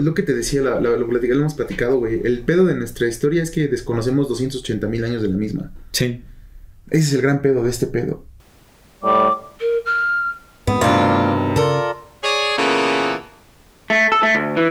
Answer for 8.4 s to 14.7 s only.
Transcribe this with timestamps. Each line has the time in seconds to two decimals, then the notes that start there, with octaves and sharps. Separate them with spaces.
9.03 A2 G3 D6
9.61 A#4
9.86 F6
10.67 E2 G#2 B2 D#3 G#3 B3 C4
10.81 G2 C3 A3 D4 F4
11.56 C#3 F4 A4 A#4 D5
12.24 G#4 C#5 D5
12.58 A#2 C#3 E3 A#3 B3 A4
13.90 A3
14.12 A4
14.23 A3
14.35 D2
14.56 E3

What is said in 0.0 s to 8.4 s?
Es lo que te decía, lo, lo, lo, hemos platicado, güey. El pedo de nuestra historia es que desconocemos 280.000 años de la misma. Sí. Ese es el gran pedo de este pedo.